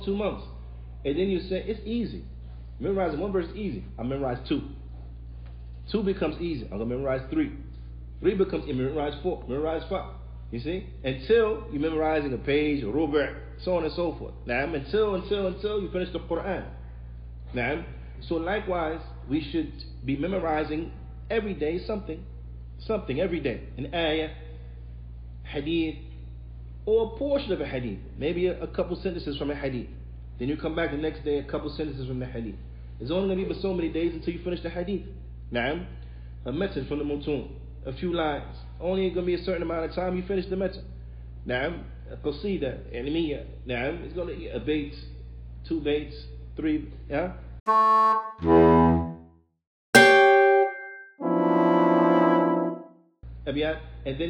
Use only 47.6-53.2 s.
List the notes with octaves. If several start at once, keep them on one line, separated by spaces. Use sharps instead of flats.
A3
E2
G4 C#5 G5 G6 C7
F3 F#3 B3 C#4 D4 E4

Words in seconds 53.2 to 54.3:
abiyat, and then